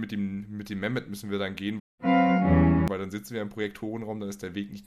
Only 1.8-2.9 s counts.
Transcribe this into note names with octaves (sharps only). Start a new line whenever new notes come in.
F#3 C4 B4 F5
E2 E3 G3 C#4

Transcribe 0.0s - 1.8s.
mit dem, mit dem Mehmet müssen wir dann gehen,